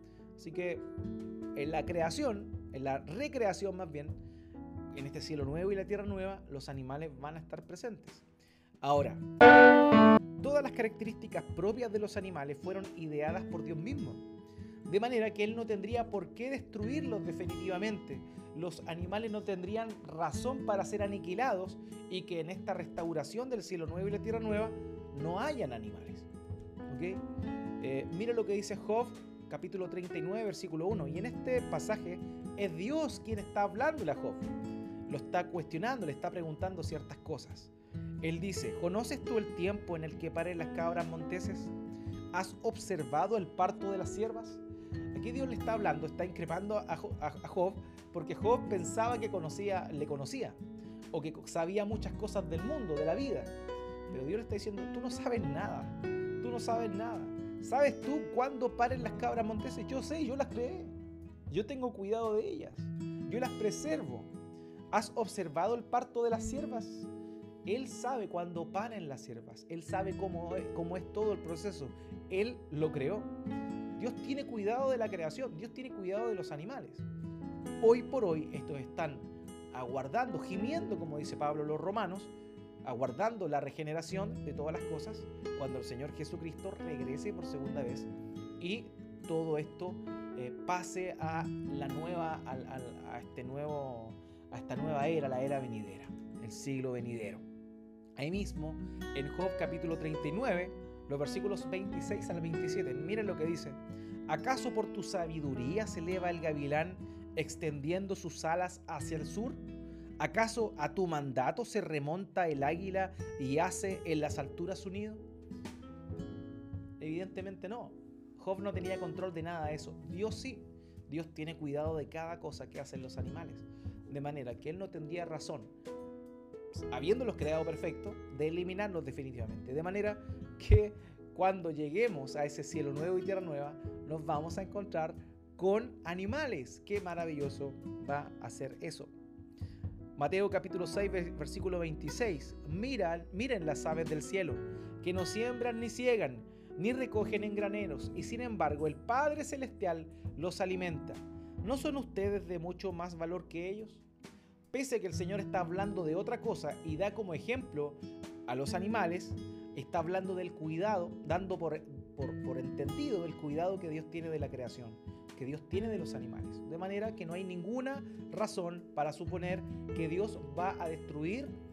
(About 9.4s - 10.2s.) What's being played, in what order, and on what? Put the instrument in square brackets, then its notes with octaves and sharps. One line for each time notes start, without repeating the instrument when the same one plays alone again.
[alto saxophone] B3 [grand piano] D4
[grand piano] A3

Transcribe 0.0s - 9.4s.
Así que en la creación, en la recreación más bien, en este cielo nuevo y la tierra nueva, los animales van a estar presentes. Ahora,